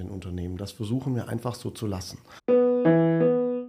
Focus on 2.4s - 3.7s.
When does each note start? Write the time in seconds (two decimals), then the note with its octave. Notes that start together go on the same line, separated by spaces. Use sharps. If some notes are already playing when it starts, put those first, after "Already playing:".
2.48 B3
2.85 E3
3.20 B3